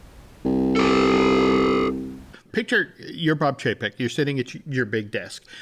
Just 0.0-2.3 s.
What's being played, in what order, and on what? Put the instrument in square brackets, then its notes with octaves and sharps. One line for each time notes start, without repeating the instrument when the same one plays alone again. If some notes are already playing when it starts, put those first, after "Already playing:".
[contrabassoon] C2
[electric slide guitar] G4 A4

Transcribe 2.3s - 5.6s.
picture you're Bob Chapek. You're sitting at your big desk,